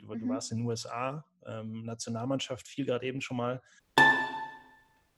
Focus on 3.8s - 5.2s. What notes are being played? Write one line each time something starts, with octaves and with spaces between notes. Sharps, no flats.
A5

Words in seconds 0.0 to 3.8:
Du, mhm. du, warst in den USA, ähm, Nationalmannschaft, viel gerade eben schon mal.